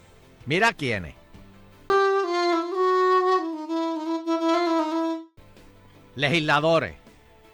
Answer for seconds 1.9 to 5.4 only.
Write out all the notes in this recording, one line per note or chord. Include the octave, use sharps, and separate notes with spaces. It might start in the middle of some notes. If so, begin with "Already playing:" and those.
Already playing: G4
F4
E4
F4
G4
F#4
E4
D#4
E4
D#4
E4
E4
E4
F4
E4
D#4
E4